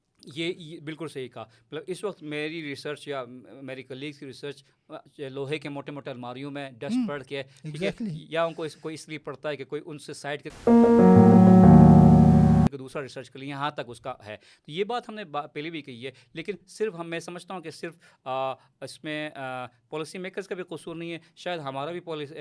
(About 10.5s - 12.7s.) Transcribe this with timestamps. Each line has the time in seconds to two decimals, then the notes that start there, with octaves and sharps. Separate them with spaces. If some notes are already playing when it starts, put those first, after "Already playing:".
10.67 A#3
10.84 A#3
10.99 F#3
11.16 A2
11.32 F#3
11.47 F#3
11.63 D#2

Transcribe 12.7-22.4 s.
کے دوسرا ریسرچ کر لیں یہاں تک اس کا ہے۔ تو یہ بات ہم نے پہلے بھی کہی ہے لیکن صرف ہم میں سمجھتا ہوں کہ صرف اس میں پالیسی میکرز کا بھی قصور نہیں ہے۔ شاید ہمارا بھی